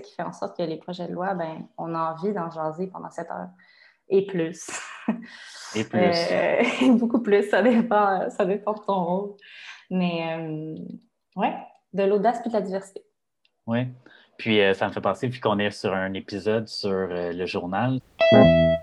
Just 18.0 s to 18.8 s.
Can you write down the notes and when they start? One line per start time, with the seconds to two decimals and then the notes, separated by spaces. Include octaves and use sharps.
18.21 E5
18.32 A#2 G#3 C4
18.44 E2